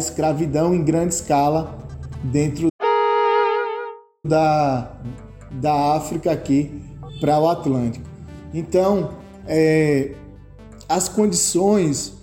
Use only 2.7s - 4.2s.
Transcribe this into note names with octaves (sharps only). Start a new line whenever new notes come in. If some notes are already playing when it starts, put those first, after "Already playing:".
G#4 A#4